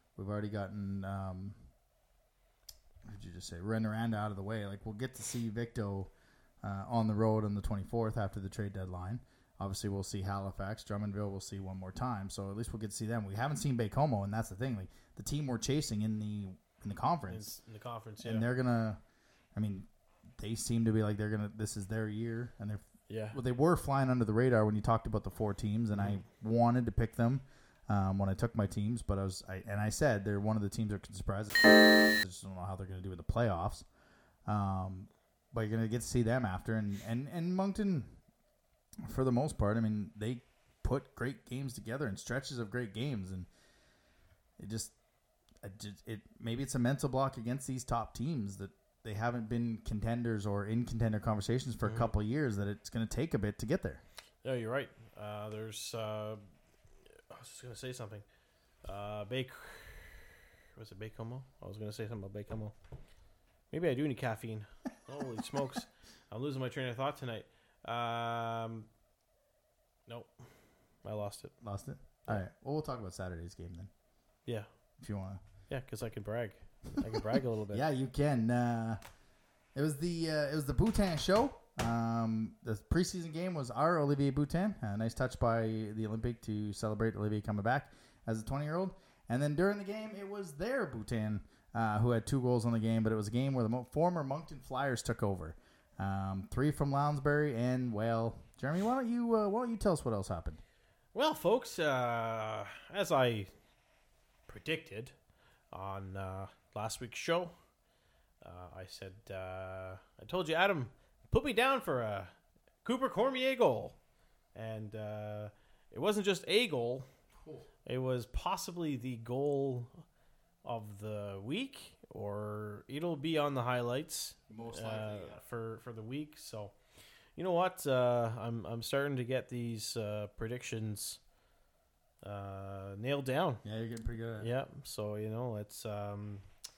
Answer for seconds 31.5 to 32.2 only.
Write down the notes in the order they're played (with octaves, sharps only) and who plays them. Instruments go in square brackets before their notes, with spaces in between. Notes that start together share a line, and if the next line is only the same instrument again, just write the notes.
[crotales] A#6
[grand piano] A3 D#4 G4 C5 D#5 [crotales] A6